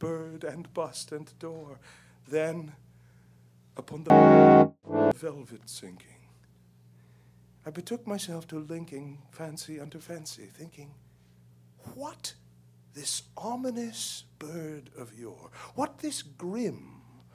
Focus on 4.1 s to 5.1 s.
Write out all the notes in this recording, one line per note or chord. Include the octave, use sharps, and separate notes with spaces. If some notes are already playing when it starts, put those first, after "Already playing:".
Already playing: F#2 D#3 G#3 C#4 F#4
G#2 E3 A3 D4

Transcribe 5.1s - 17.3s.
velvet sinking, I betook myself to linking fancy unto fancy, thinking, what this ominous bird of yore, what this grim,